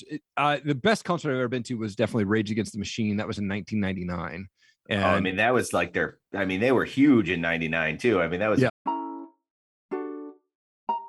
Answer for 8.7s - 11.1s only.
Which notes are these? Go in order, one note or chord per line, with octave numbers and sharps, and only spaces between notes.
C#4 E4 A4 A#5
D4 F#4 A4
A#5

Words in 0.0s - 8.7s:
It, uh, the best concert I've ever been to was definitely Rage Against the Machine. That was in 1999. And oh, I mean, that was like their. I mean, they were huge in '99 too. I mean, that was yeah.